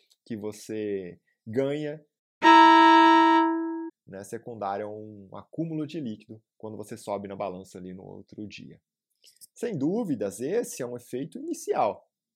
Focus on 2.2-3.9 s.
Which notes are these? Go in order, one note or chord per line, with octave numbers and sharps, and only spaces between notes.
E4 A#5